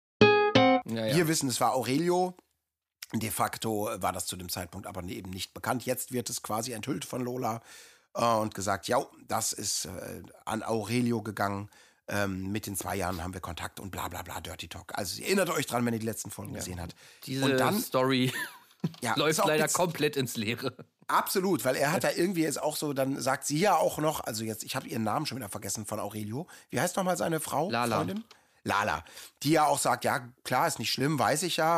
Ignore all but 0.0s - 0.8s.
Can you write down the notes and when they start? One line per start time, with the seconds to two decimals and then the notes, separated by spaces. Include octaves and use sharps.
0.21 G#4
0.55 C4 F#5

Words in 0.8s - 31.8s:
Ja, ja. Wir wissen, es war Aurelio. De facto war das zu dem Zeitpunkt aber eben nicht bekannt. Jetzt wird es quasi enthüllt von Lola äh, und gesagt, ja, das ist äh, an Aurelio gegangen. Ähm, mit den zwei Jahren haben wir Kontakt und bla bla bla, Dirty Talk. Also ihr erinnert euch dran, wenn ihr die letzten Folgen gesehen habt. Diese und dann Story ja, läuft leider komplett ins Leere. Absolut, weil er hat da irgendwie jetzt auch so, dann sagt sie ja auch noch, also jetzt, ich habe ihren Namen schon wieder vergessen von Aurelio. Wie heißt nochmal seine Frau? Lala. Freundin? Lala. Die ja auch sagt, ja, klar, ist nicht schlimm, weiß ich ja.